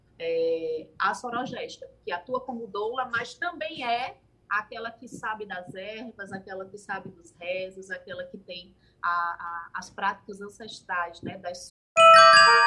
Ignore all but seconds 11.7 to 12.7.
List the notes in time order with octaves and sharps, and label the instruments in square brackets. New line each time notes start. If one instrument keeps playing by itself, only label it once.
[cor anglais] E5 [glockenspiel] D#7 F#7
[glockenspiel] D6 G6 A#6
G#6 F7
[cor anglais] A#4